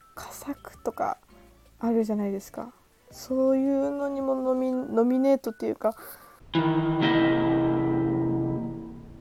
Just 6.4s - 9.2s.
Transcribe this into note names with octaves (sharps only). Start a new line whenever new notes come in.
D#3 E3
E2 C3 A#3 E4 G4 D#5